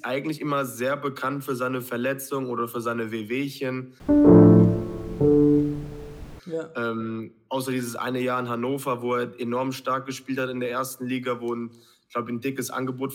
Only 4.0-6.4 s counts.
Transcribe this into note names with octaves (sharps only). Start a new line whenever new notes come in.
D4
A2 F3 A3
D3